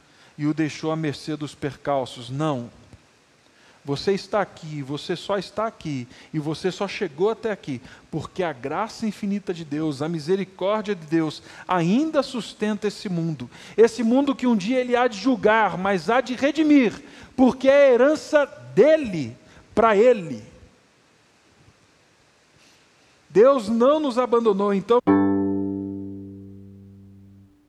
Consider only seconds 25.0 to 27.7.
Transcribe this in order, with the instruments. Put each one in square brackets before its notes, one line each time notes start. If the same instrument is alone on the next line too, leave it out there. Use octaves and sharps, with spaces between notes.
[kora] G2 A4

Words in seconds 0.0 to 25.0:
e o deixou à mercê dos percalços, não você está aqui, você só está aqui, e você só chegou até aqui, porque a graça infinita de Deus, a misericórdia de Deus, ainda sustenta esse mundo. Esse mundo que um dia ele há de julgar, mas há de redimir, porque é a herança dele, para ele. Deus não nos abandonou. Então,